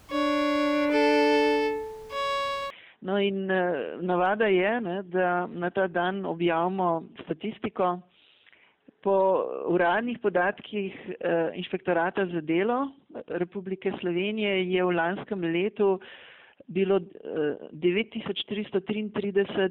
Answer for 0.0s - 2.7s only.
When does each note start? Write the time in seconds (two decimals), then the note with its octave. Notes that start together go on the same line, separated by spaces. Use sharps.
0.11 D4 C#5
0.91 A4
2.11 C#5